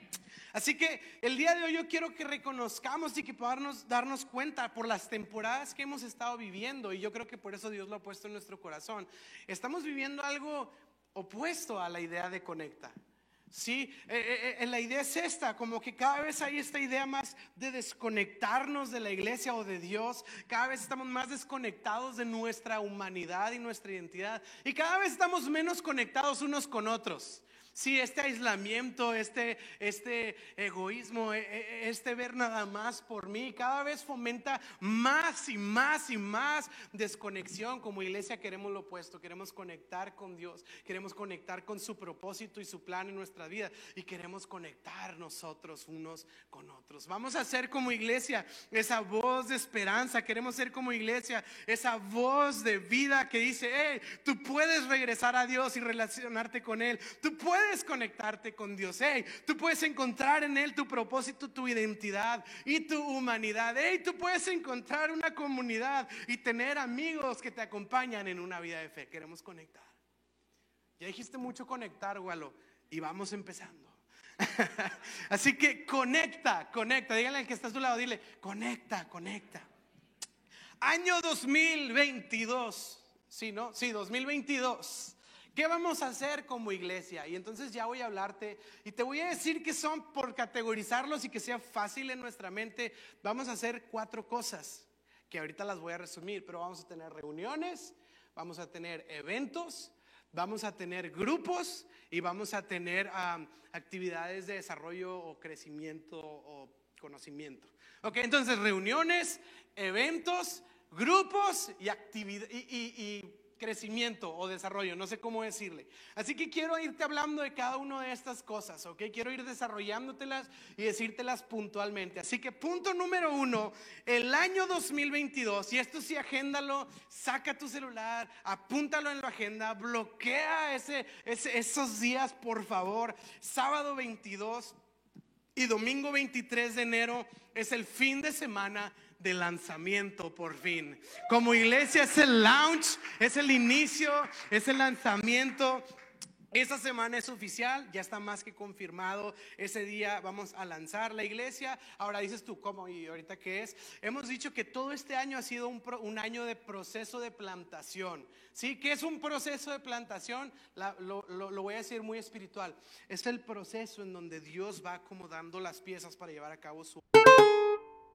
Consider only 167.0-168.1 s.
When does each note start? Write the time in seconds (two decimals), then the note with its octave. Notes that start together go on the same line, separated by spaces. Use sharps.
167.14 A4
167.26 C5
167.38 G#4